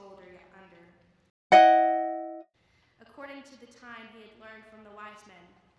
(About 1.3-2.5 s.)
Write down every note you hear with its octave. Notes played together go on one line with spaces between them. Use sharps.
E4 D#5 F#5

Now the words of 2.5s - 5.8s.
according to the time he had learned from the wise men.